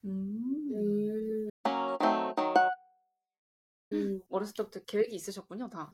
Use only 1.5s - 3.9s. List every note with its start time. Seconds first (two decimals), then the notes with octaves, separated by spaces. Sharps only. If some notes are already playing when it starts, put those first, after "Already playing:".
1.65 F#3 A#3 C#4
2.00 D#3 F#3 A3 C4
2.37 D#3 F#3
2.56 F#5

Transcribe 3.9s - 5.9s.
음, 어렸을 때부터 계획이 있으셨군요, 다.